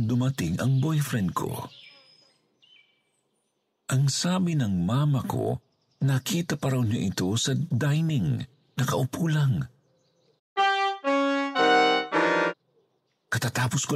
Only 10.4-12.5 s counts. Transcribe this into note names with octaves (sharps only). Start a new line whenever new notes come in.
G4
C#4
D#3 G3 C4 F#5
E3 F3 G3 D4 D#4 A#4